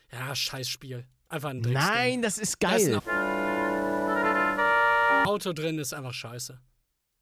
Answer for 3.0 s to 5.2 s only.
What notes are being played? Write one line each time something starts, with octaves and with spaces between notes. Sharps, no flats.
A2 E3 G3 D4 F4
A4
A#4
F4 A4
F4 A4
A#4 D5
G3 C#4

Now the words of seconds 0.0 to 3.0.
Ja, scheiß Spiel. Einfach ein Drecksding. Nein, das ist Da ist ein geil.